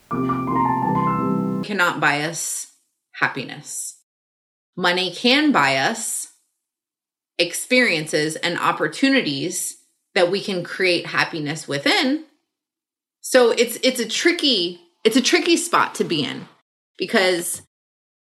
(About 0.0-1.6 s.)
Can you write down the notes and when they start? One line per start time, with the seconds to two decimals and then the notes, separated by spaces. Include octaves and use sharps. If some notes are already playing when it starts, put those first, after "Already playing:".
0.11 C3 F3 A#3 D6
0.29 D6
0.47 C3 F3 A#3 C6
0.56 A#5
0.65 A5
0.82 C3 E3 G3 A5
0.95 C6
1.07 E6
1.18 C3 E3 G3